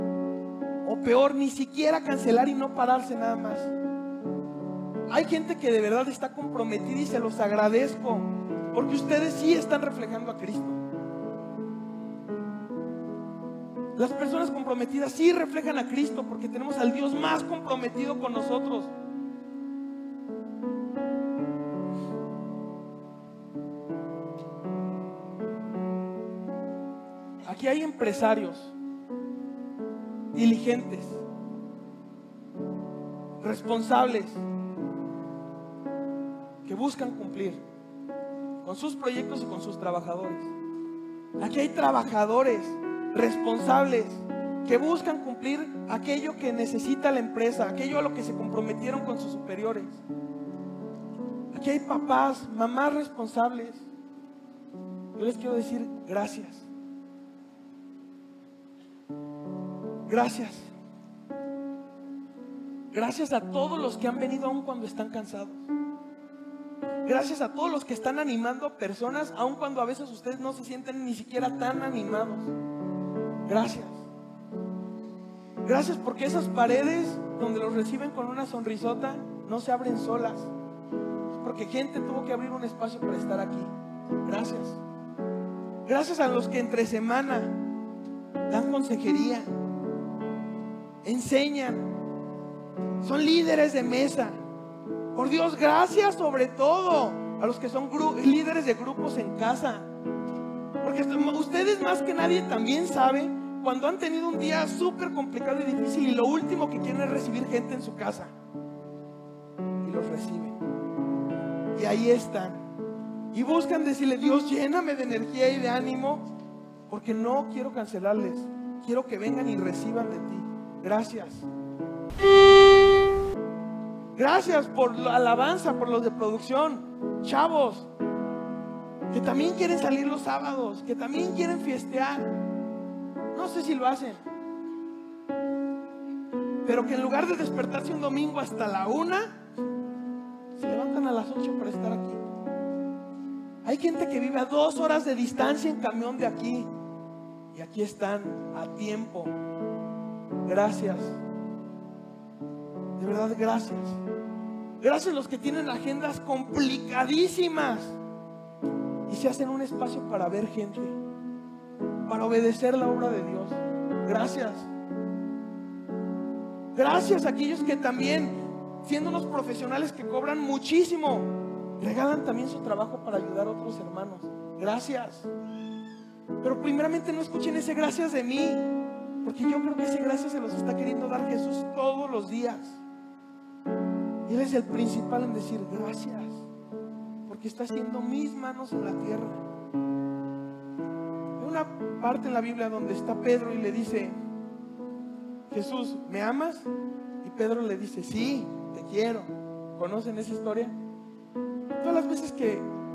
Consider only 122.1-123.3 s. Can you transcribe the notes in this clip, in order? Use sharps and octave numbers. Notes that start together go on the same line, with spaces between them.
G4